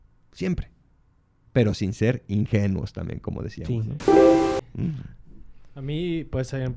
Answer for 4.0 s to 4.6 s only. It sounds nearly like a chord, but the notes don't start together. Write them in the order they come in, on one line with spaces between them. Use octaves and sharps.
G4 E4 C5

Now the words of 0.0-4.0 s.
siempre. Pero sin ser ingenuos también, como decíamos.